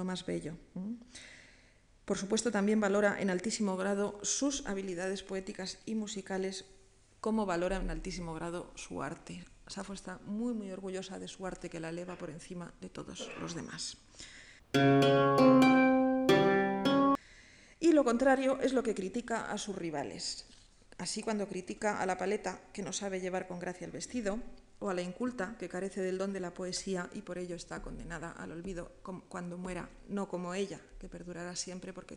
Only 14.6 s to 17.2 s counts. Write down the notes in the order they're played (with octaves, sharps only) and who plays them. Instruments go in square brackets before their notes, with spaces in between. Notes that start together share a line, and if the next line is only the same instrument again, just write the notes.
[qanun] C#3
C#4
C4
G5
G3
C#4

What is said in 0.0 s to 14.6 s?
lo más bello. Por supuesto, también valora en altísimo grado sus habilidades poéticas y musicales, como valora en altísimo grado su arte. Safo está muy, muy orgullosa de su arte que la eleva por encima de todos los demás.